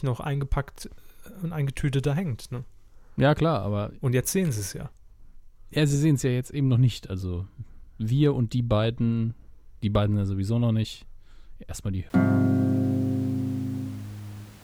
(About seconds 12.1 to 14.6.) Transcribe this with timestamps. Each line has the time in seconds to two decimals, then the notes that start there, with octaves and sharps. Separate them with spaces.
12.14 G#2 C3 F3 G3 C4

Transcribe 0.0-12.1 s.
noch eingepackt und eingetütet da hängt, ne? Ja, klar, aber Und jetzt sehen sie es ja. ja, Sie sehen es ja jetzt eben noch nicht. Also wir und die beiden, die beiden ja sowieso noch nicht. Erstmal die